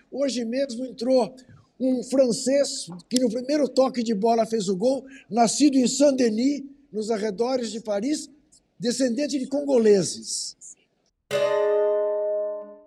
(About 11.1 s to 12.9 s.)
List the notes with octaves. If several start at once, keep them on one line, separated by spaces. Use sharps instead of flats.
G#3 D4 D#5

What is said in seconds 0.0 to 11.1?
Hoje mesmo entrou um francês que no primeiro toque de bola fez o gol, nascido em Saint-Denis, nos arredores de Paris, descendente de congoleses.